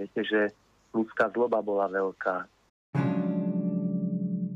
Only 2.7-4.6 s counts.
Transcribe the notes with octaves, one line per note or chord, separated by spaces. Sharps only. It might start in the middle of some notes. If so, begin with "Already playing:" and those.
C#3 F3 F#3 G#3 C#4 D4